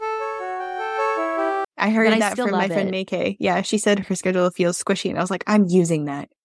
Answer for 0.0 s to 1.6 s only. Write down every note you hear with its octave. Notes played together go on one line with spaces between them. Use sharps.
A4
C#5
F#4
G5
A4
C#5
E4
G4